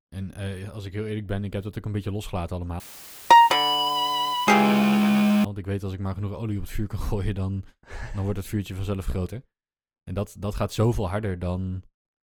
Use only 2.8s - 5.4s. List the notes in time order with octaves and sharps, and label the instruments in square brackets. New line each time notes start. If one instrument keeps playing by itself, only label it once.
[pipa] A#5
[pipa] D3 [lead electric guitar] B5
[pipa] E3 G4 G#4 [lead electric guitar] G#3 F4